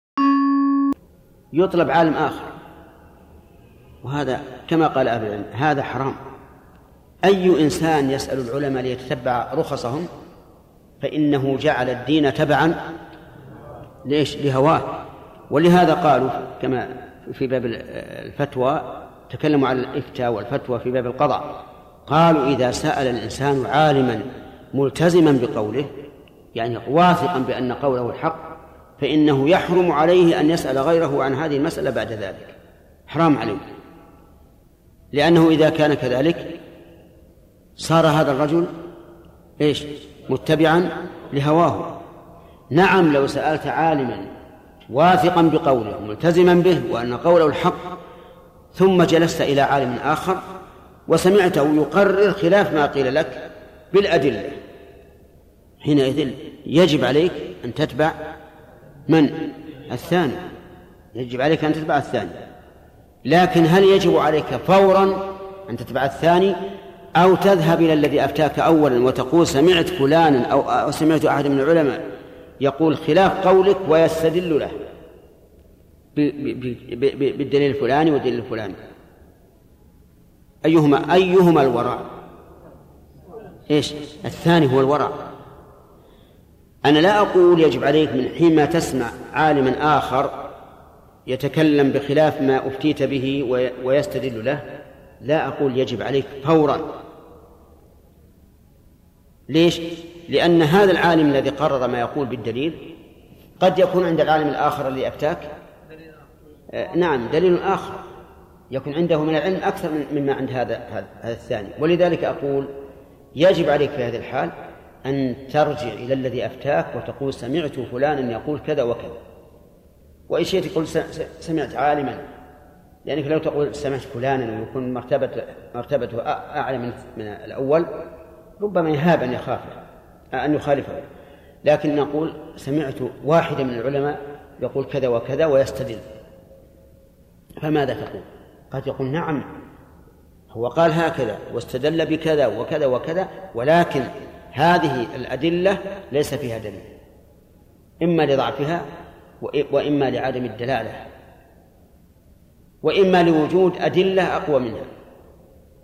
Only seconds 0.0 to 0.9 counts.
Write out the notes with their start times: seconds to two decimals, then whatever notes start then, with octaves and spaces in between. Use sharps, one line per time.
0.18 C#4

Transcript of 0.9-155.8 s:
يطلب عالم آخر. وهذا كما قال أهل العلم هذا حرام. أي إنسان يسأل العلماء ليتتبع رخصهم فإنه جعل الدين تبعا ليش؟ لهواه. ولهذا قالوا كما في باب الفتوى تكلموا عن الإفتاء والفتوى في باب القضاء. قالوا إذا سأل الإنسان عالما ملتزما بقوله يعني واثقا بأن قوله الحق فإنه يحرم عليه أن يسأل غيره عن هذه المسألة بعد ذلك. حرام عليه. لأنه إذا كان كذلك صار هذا الرجل إيش؟ متبعا لهواه. نعم لو سألت عالما واثقا بقوله ملتزما به وأن قوله الحق ثم جلست إلى عالم آخر وسمعته يقرر خلاف ما قيل لك بالأدلة. حينئذ يجب عليك أن تتبع من؟ الثاني. يجب عليك أن تتبع الثاني. لكن هل يجب عليك فورا أن تتبع الثاني؟ أو تذهب إلى الذي أفتاك أولا وتقول سمعت فلانا أو, سمعت أحد من العلماء يقول خلاف قولك ويستدل له بالدليل الفلاني والدليل الفلاني. أيهما أيهما الورع إيش؟ الثاني هو الورع أنا لا أقول يجب عليك من حين ما تسمع عالما آخر يتكلم بخلاف ما أفتيت به ويستدل له. لا أقول يجب عليك فورا ليش؟ لأن هذا العالم الذي قرر ما يقول بالدليل قد يكون عند العالم الآخر الذي أفتاك آه نعم دليل آخر. يكون عنده من العلم أكثر مما عند هذا هذا الثاني. ولذلك أقول يجب عليك في هذه الحال أن ترجع إلى الذي أفتاك وتقول سمعت فلانا يقول كذا وكذا. وإن شئت تقول سمعت عالما. لأنك لو تقول سمعت فلانا ويكون مرتبة مرتبته أعلى من الأول ربما يهاب أن يخاف أن يخالفه. لكن نقول سمعت واحدا من العلماء يقول كذا وكذا ويستدل. فماذا تقول؟ قد يقول نعم هو قال هكذا واستدل بكذا وكذا وكذا ولكن هذه الأدلة ليس فيها دليل. إما لضعفها وإما لعدم الدلالة. وإما لوجود أدلة أقوى منها.